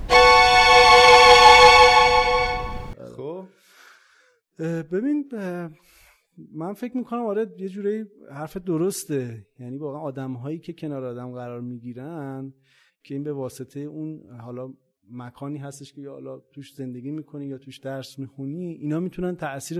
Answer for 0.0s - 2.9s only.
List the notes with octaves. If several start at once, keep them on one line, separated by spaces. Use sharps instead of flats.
B4 F#5 A5 C#6